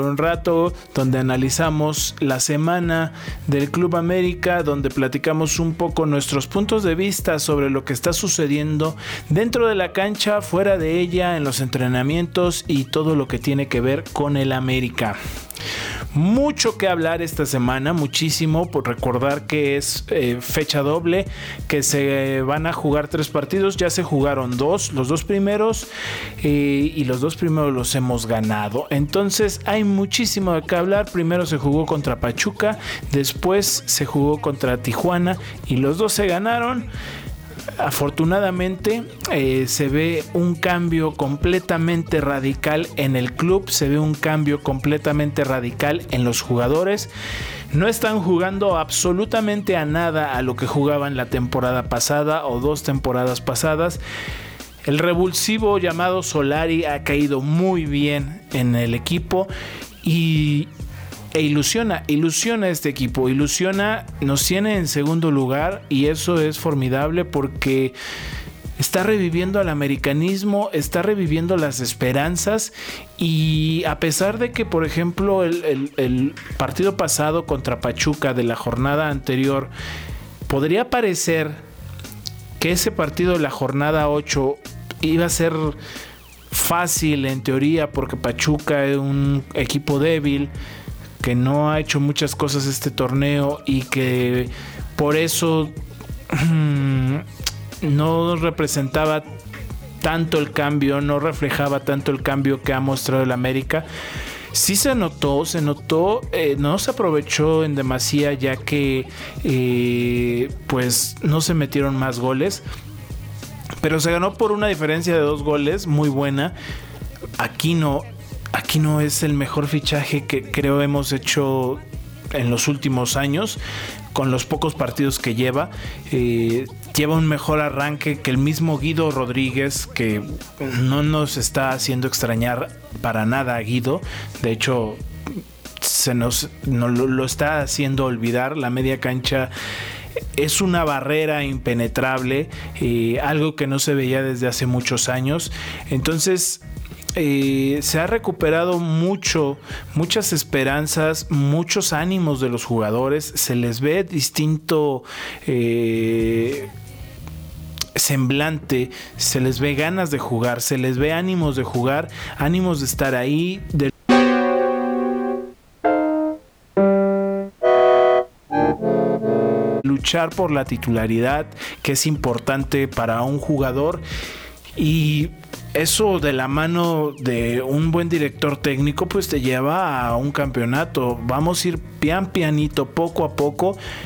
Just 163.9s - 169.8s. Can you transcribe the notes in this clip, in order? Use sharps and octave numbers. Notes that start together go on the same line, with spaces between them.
B3 F#4 G4 C5 C#5 G5
D#4 A4 C5 F5
G3
F#4 B4 D#5 E5
D2 A#2 D#3 D4 G5 G#5
C#3 F3 A3
A#2 C#3 A3